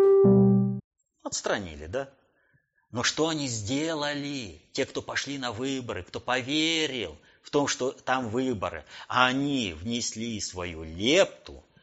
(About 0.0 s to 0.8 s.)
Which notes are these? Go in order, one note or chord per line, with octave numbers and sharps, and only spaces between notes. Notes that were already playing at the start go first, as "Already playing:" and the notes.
Already playing: G4
B2 G3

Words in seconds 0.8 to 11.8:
Отстранили, да? Но что они сделали? Те, кто пошли на выборы, кто поверил в том, что там выборы, они внесли свою лепту